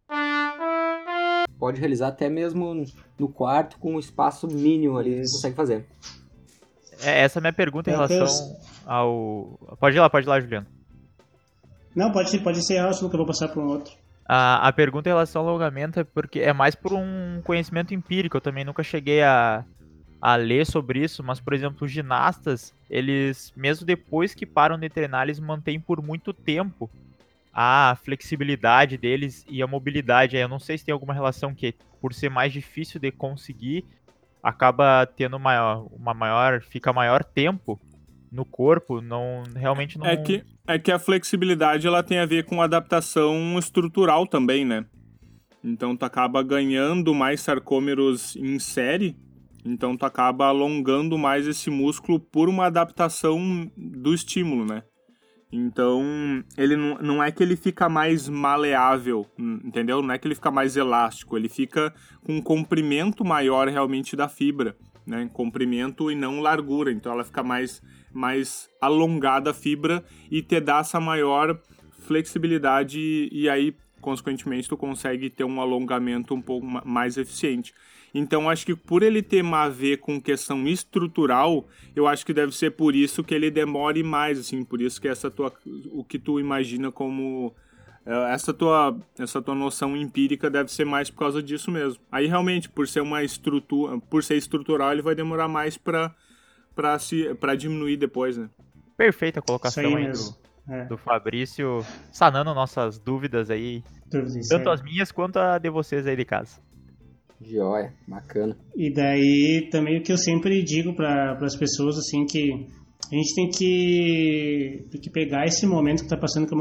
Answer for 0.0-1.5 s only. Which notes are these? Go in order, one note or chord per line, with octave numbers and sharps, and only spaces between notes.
D4
E4
F4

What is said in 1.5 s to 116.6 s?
Pode realizar até mesmo no quarto com um espaço mínimo ali Isso. você consegue fazer. é essa é a minha pergunta em Eu tenho- relação ao. Pode ir lá, pode ir lá, Juliano. Não, pode, pode encerrar, senão que eu vou passar para um outro. A, a pergunta em relação ao alongamento é porque é mais por um conhecimento empírico. Eu também nunca cheguei a, a ler sobre isso, mas, por exemplo, os ginastas, eles, mesmo depois que param de treinar, eles mantêm por muito tempo a flexibilidade deles e a mobilidade. Eu não sei se tem alguma relação que, por ser mais difícil de conseguir, acaba tendo uma maior, fica maior tempo no corpo, não realmente não É que, é que a flexibilidade ela tem a ver com adaptação estrutural também, né? Então tu acaba ganhando mais sarcômeros em série, então tu acaba alongando mais esse músculo por uma adaptação do estímulo, né? Então, ele não, não é que ele fica mais maleável, entendeu? Não é que ele fica mais elástico, ele fica com um comprimento maior realmente da fibra, né? Comprimento e não largura, então ela fica mais mais alongada a fibra e te dá essa maior flexibilidade e, aí consequentemente tu consegue ter um alongamento um pouco ma- mais eficiente. Então acho que por ele ter a ver com questão estrutural, eu acho que deve ser por isso que ele demore mais, assim, por isso que essa tua o que tu imagina como eh, essa tua essa tua noção empírica deve ser mais por causa disso mesmo. Aí realmente por ser uma estrutura, por ser estrutural, ele vai demorar mais para para se para diminuir depois, né? perfeita colocação aí aí do, É, do Fabrício, sanando nossas dúvidas aí, dúvidas, tanto aí. as minhas quanto a de vocês aí de casa. Joia, bacana. E daí também o que eu sempre digo para as pessoas assim que a gente tem que, tem que pegar esse momento que está passando que é um